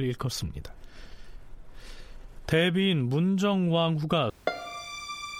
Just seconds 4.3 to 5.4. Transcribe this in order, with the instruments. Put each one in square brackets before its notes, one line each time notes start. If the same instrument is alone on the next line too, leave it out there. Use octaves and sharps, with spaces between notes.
[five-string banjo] F5 [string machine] D6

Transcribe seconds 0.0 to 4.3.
일컫습니다. 대비인 문정왕후가